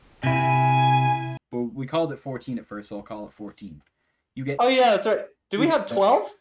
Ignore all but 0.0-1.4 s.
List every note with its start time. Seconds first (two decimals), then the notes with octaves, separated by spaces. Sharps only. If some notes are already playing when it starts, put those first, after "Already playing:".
0.24 C3 E4 G#5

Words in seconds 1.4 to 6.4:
but we called it 14 at first, so I'll call it 14. You get Oh yeah, that's right. Did we have twelve?